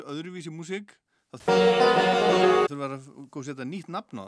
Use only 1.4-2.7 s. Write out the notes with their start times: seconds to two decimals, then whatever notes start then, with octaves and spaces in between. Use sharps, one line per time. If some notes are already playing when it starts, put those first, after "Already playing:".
1.48 F#3 A#3 A#4
1.64 A#4
1.79 G#3 B3
1.96 F#3 A#3
2.12 A#3
2.21 G#3
2.28 F#3 A#3 F#4
2.43 G#4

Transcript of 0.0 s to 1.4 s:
öðruvísi músík þá